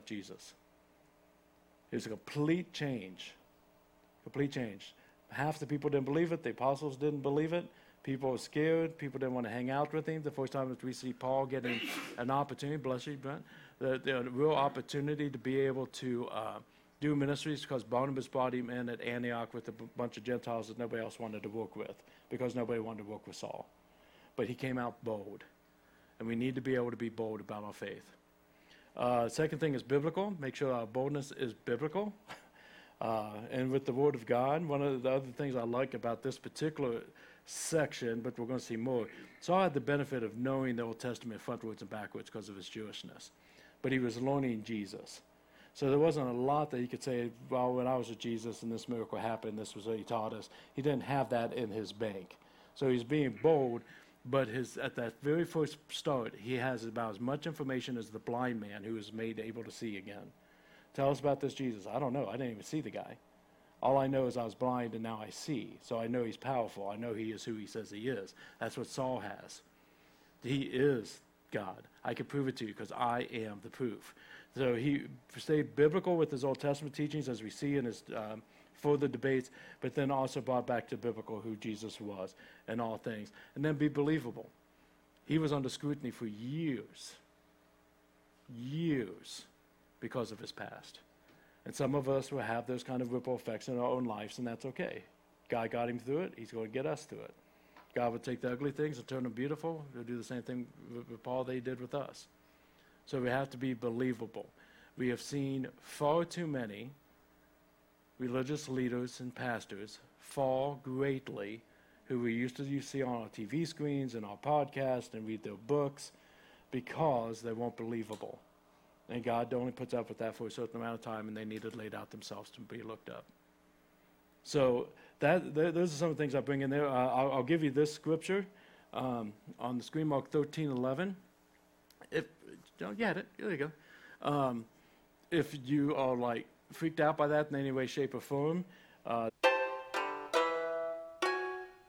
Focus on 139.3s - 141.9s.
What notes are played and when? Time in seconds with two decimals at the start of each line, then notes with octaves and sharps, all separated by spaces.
139.43 G4 C5 G5 A5
139.94 D3 G3
140.33 E3 B4 E5
141.22 F#4 G#5